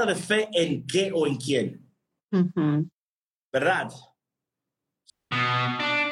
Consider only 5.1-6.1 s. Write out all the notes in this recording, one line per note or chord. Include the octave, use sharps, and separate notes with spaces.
B2
D4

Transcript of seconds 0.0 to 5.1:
de fe en qué o en quién? ¿verdad? O